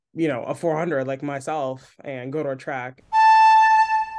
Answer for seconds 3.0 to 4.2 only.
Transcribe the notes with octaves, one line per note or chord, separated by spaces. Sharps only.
A5